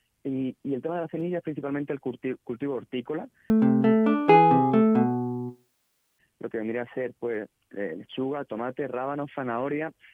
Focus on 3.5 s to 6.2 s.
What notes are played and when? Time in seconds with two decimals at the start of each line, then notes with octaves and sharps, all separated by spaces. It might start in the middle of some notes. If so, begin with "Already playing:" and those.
Already playing: A3
3.62 C3
3.84 A3
4.06 D4
4.28 E3 G#4
4.51 C3
4.73 A3
4.95 B2